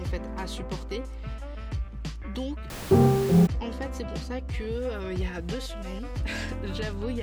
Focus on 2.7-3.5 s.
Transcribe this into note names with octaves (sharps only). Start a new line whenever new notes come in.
C2 C3 G3 A#3 G4
F3 G#3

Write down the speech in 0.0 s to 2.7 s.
en fait à supporter. Donc